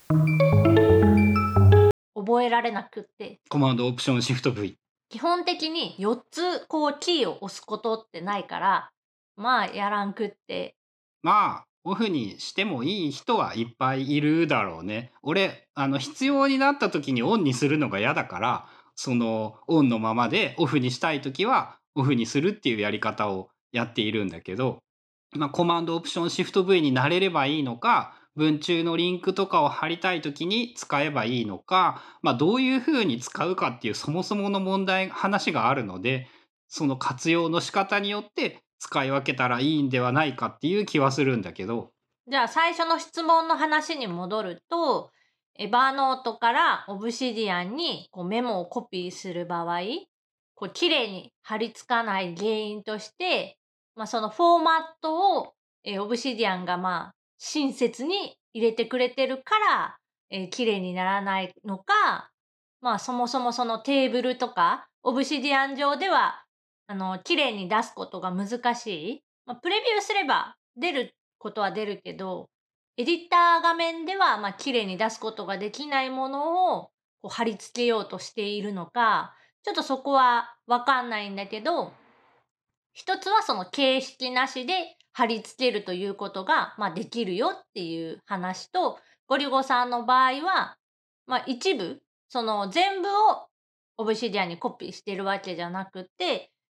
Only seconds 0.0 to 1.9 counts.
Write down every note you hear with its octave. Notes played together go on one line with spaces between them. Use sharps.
D#3
D7
C#5
G#2
E4
A4
F#2
G#3
D7
E6
G2
G#4